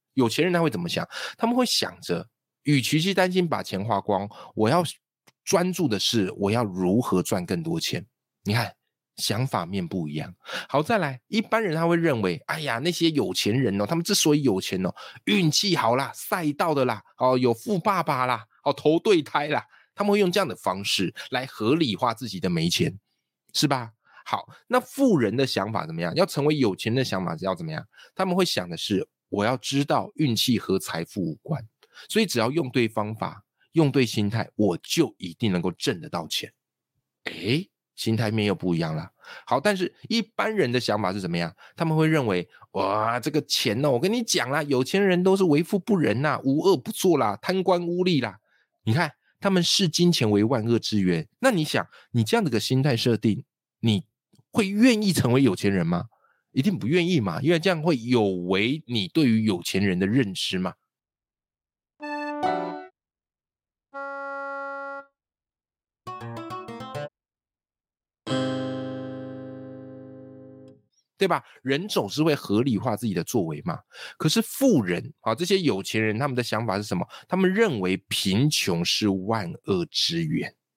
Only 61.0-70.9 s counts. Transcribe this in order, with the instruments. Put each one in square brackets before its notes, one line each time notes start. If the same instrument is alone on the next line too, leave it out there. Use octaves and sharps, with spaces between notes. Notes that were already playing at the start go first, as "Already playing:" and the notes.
[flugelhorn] D4 [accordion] A5
[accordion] F3 G3 [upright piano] F#4 E5 [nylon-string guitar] F#5
[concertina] C#4
[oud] F#4
A#2
E4
F#4
A#3
C4
D3
[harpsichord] G#2 C3